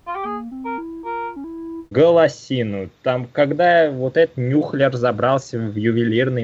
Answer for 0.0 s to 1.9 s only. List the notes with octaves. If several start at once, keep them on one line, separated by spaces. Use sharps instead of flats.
F4
G4
A#3 G#4
C4
A#4
E4
F4 A#4
C#4
E4